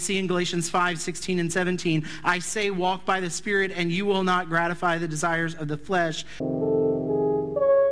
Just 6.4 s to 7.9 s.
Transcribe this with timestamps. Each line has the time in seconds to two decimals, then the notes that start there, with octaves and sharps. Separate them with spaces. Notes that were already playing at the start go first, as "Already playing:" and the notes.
Already playing: F2 C3 D#3
6.58 A4
7.06 G#4
7.55 C#5